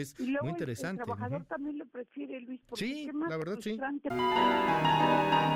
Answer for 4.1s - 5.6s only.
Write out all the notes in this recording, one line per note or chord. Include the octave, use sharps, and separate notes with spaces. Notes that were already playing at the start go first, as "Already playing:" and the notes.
Already playing: B2 F5
B5
A5
G3 B3 E4 A#5
A5
D#3 G#5
A#5
A5
G3 B3 D#4
G#5
D#3 A#5